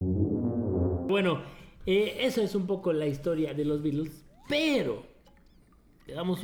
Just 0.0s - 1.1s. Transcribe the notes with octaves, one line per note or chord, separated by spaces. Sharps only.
F#2
G#2
D3
B2
A#2
G#2
F#2
F2